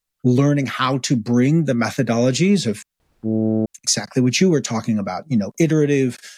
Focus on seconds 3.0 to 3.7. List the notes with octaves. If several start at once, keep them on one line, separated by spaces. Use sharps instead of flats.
A2